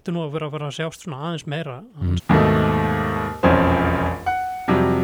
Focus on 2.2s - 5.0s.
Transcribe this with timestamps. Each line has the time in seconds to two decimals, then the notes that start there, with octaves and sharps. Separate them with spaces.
2.29 D#2 G#2 B2 A3
3.43 E1 A#1 F2 C4 C#4 C5
4.26 F#5
4.68 F2 C3 F#3 G3